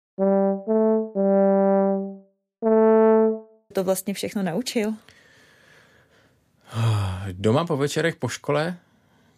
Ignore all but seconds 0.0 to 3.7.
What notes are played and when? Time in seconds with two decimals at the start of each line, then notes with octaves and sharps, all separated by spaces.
0.19 G3
0.68 A3
1.17 G3
2.63 A3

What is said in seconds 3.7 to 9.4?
to vlastně všechno naučil? Doma po večerech po škole